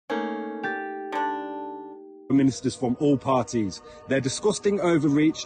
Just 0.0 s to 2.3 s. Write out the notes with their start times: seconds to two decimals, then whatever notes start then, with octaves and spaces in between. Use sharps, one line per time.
0.10 A3 A#3 C#4 D#4
0.63 G4 A6
1.12 D3 D4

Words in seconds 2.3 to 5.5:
ministers from all parties, their disgusting overreach